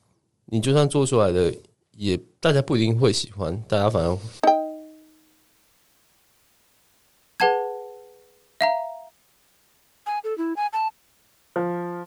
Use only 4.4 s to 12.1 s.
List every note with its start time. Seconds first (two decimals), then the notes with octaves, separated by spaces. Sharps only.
4.43 D#4 G5
7.40 G#4 B4 F#5 A5 G#6
8.61 E5 F5 A#5
10.06 G#5
10.24 A4
10.38 E4
10.57 G#5
10.73 A5
11.56 F3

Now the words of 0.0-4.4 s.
你就算做出来的，也大家不一定会喜欢，大家反而